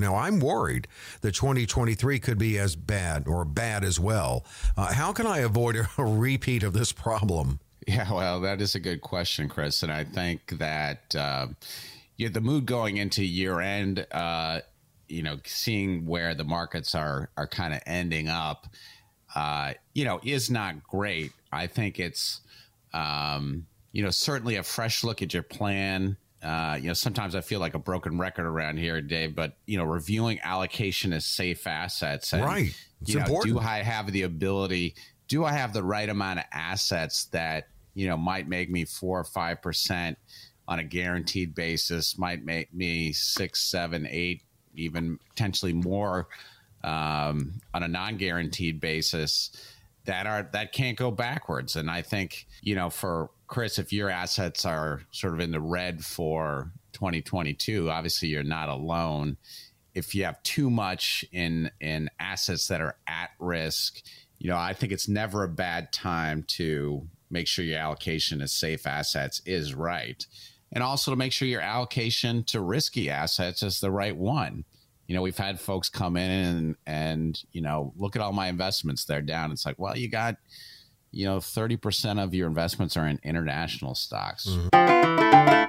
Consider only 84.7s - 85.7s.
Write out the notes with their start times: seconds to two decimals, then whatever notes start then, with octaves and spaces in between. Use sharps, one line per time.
84.73 F3 G5
84.87 B3 F4
85.03 E3
85.18 A3 E4
85.32 D3 G5
85.47 A3 E4 F5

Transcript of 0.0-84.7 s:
Now, I'm worried that 2023 could be as bad or bad as well. Uh, how can I avoid a repeat of this problem? Yeah, well, that is a good question, Chris. And I think that uh, yeah, the mood going into year end, uh, you know, seeing where the markets are are kind of ending up, uh, you know, is not great. I think it's, um, you know, certainly a fresh look at your plan. Uh, you know, sometimes I feel like a broken record around here, Dave. But you know, reviewing allocation of safe assets, and, right? It's you know, important. do I have the ability? Do I have the right amount of assets that you know might make me four or five percent? On a guaranteed basis might make me six, seven, eight, even potentially more um, on a non-guaranteed basis. That are that can't go backwards, and I think you know for Chris, if your assets are sort of in the red for 2022, obviously you're not alone. If you have too much in in assets that are at risk, you know I think it's never a bad time to make sure your allocation of safe assets is right and also to make sure your allocation to risky assets is the right one. You know, we've had folks come in and and you know look at all my investments; they're down. It's like, well, you got you know thirty percent of your investments are in international stocks, mm-hmm.